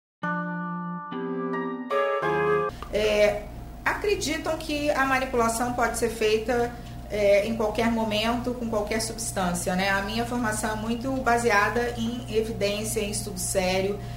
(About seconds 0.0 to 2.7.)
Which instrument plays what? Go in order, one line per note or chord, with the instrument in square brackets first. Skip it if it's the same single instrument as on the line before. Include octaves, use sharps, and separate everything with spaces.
[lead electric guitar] F3 [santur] D4
[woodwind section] F3 E4 G4 [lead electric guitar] B3 C4
[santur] A#5
[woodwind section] G#4 A4 [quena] C#5 [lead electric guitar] D#5 F#5 [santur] D6
[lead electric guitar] D#2 [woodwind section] F#3 E4 F4 [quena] G#4 [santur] C5 F5 G#5